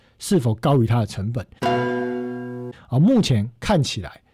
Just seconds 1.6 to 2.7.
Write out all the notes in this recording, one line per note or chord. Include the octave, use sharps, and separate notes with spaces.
B2 F5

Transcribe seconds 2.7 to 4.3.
啊，目前看起来。